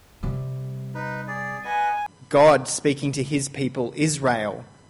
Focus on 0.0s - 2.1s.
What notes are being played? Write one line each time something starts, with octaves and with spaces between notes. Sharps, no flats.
C3 G3
D#4 B4
G#4 D5
B4 D#5 F#5 G#5